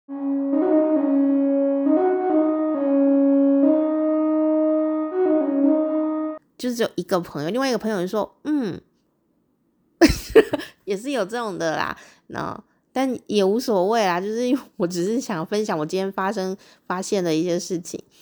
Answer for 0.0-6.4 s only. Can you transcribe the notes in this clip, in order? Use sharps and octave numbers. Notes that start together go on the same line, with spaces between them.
C#4
D#4
F#4
D#4
D#4
C#4
D#4
F#4
F#4
D#4
C#4
D#4
F#4
D#4
C#4
D#4
D#4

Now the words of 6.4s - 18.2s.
就只有一个朋友，另外一个朋友就说，嗯，也是有这种的啦，那。但也无所谓啦，就是因为我只是想分享我今天发生发现的一些事情。